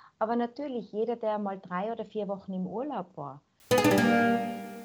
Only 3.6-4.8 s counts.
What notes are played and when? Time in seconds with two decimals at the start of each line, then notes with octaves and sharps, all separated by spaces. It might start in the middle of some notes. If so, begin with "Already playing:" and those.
3.71 B3
3.78 G#4
3.84 D4
3.91 G3
3.98 A#3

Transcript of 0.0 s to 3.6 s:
Aber natürlich, jeder, der mal drei oder vier Wochen im Urlaub war,